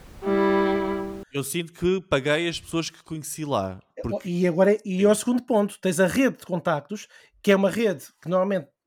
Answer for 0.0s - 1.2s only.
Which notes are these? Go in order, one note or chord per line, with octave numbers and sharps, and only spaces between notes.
G3 E4